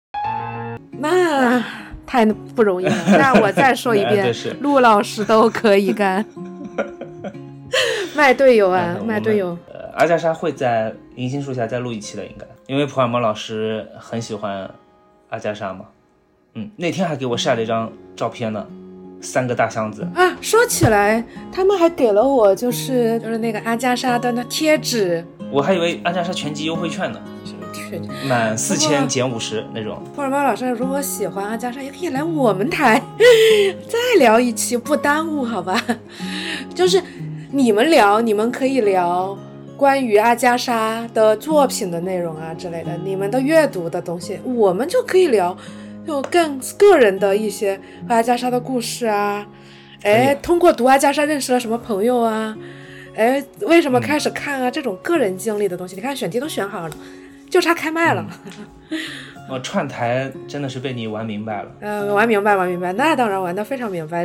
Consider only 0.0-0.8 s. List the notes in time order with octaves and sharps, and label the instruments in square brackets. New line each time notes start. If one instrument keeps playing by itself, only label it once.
[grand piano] G#5
A#2 A5
A#2
A#3